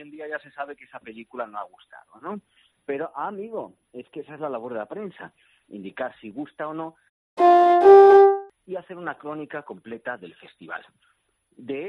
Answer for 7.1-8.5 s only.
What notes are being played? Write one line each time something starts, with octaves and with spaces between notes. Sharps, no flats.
F4
G4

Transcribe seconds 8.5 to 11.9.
y hacer una crónica completa del festival. De